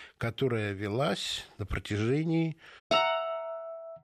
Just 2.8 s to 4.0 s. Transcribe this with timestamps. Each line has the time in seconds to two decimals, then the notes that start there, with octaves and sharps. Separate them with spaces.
2.91 E5 F#5 A#5 E6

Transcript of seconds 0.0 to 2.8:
которая велась на протяжении,